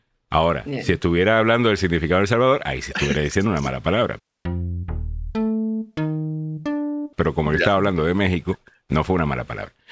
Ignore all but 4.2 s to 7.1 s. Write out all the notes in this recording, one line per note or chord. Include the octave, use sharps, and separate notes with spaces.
F2
D#1
A3
D#3
D4